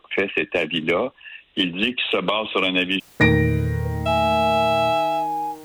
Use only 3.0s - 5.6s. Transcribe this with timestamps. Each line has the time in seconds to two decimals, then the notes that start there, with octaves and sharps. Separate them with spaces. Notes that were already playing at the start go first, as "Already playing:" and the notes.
3.20 E2 A#2 D#3 A3 B4 A#6 D7
4.06 E5 G#5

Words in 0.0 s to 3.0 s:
fait cet avis-là, il dit qu'il se base sur un avis